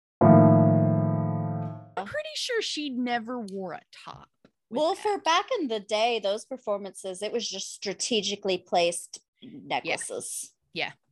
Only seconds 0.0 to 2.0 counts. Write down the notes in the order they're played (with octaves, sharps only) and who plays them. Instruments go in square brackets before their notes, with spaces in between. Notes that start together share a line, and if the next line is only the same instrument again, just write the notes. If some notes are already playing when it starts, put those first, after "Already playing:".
[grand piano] A2 D#3 F3 A#3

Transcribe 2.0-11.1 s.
I'm pretty sure she never wore a top. Well, that. for back in the day, those performances, it was just strategically placed necklaces.